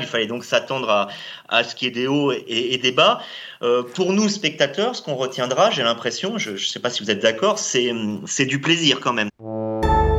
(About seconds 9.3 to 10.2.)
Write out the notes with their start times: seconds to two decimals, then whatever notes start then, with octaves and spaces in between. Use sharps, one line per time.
9.41 A2
9.83 G1 D2 A4 A5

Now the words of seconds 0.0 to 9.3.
Il fallait donc s'attendre à, à ce qu'il y ait des hauts et, des bas. Euh, pour nous, spectateurs, ce qu'on retiendra, j'ai l'impression, je ne sais pas si vous êtes d'accord, c'est du plaisir quand même.